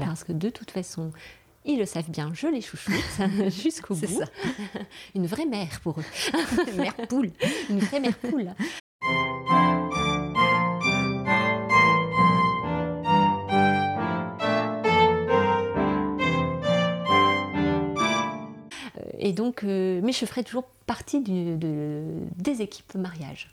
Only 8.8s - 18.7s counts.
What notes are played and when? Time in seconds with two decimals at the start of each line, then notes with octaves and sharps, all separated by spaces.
9.02 E2 C3 E3 C6
9.47 E2 D3 F3 C4 E4 C6
9.92 D2 D3 F3 D6
10.36 A#2 F3 A#3 C6
10.81 E2 C3 G3 D6
11.26 A2 G3 D4 C6
11.71 A1 A2 E3 A#3 C6
12.15 C2 A#2 F3 C6
12.60 E2 E3 A#3 D4
13.05 G1 G2 E3 A#3 A#5
13.50 G2 D3 G3 G5
13.94 A2 F3 A#3 E4
14.39 A#2 A3 D4 E5
14.84 F2 E3 A#3 A4
15.29 G2 F3 C4 A#4
15.74 D2 D3 G3 C4 E4
16.19 F2 C3 E3 C5
16.63 A#2 F3 C4 D5
17.08 G2 D3 G3 C4 C6
17.53 E2 D3 G3 D4
17.97 A#2 A3 E4 D6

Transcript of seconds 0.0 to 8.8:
parce que de toute façon ils le savent bien, je les chouchoute jusqu'au bout. Ça. Une vraie mère pour eux. Une mère poule. Une vraie mère poule.